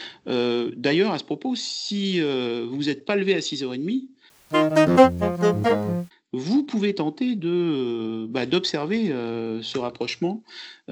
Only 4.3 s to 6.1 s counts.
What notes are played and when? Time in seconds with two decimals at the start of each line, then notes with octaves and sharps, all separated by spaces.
4.53 D#3 F4
4.69 D#3
4.75 D#4
4.86 F2
4.97 C4
5.02 F2
5.20 F3 G#3
5.36 F3
5.42 G#3
5.53 G#2
5.64 A#3
5.69 G#2
5.86 F3